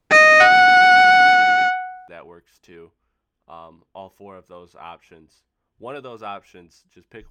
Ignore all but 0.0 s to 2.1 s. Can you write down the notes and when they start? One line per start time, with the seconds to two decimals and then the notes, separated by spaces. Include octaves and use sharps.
0.11 D#5
0.41 F#5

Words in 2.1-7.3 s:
That works too. Um, all four of those options. One of those options, just pick